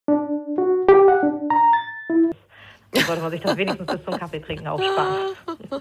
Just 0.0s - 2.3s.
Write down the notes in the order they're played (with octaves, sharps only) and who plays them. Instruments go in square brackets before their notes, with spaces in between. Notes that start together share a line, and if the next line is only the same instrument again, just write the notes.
[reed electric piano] D4
F#4
G4
F#5
D4
A#5
A6
E4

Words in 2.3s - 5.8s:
ist. Dann sollte man sich das wenigstens bis zum Kaffeetrinken aufsparen.